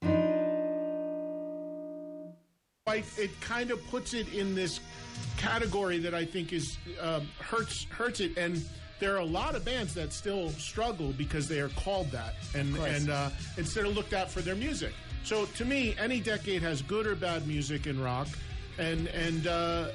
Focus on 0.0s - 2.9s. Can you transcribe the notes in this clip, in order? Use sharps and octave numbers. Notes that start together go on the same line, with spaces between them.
F3 D4 D#4 B4